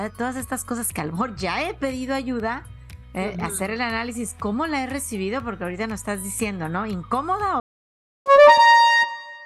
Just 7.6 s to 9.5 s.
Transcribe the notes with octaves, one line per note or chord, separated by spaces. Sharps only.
C#5
D5
A#5
A#5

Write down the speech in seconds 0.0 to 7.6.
de todas estas cosas que a lo mejor ya he pedido ayuda, eh, hacer el análisis, cómo la he recibido, porque ahorita nos estás diciendo, ¿no? ¿Incómoda